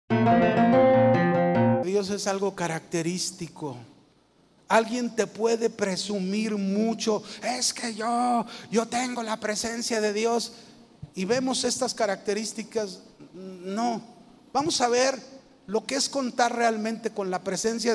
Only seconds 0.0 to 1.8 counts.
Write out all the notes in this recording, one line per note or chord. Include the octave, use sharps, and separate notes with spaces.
A#2 A3
A#3
F3
A3
F3
A#3
A#2 C4
A#2
F3
F3
A#2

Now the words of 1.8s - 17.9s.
Dios es algo característico. Alguien te puede presumir mucho, es que yo, yo tengo la presencia de Dios. y vemos estas características, no. Vamos a ver lo que es contar realmente con la presencia